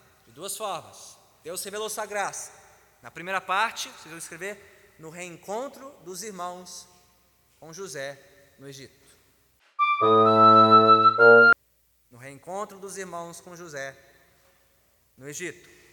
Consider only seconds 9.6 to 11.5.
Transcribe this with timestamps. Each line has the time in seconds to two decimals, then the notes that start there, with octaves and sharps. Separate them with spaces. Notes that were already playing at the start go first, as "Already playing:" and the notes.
9.79 D6
10.02 A2 D#6
10.25 E6
11.19 A#2 F6